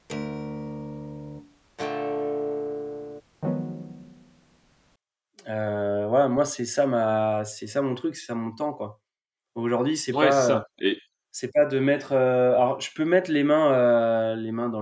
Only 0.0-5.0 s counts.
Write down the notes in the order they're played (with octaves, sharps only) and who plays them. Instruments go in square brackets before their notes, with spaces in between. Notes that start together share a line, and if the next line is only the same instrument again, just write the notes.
[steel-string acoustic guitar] D2 A#4
[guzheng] A#2 D3 A3 G5 A5
[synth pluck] D#3 F3 F#3 G#3 B3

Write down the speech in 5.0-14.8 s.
Euh, voilà, moi c'est ça ma c'est ça mon truc, c'est ça mon temps quoi. Aujourd'hui, c'est pas c'est pas de mettre euh, alors je peux mettre les mains euh, les mains dans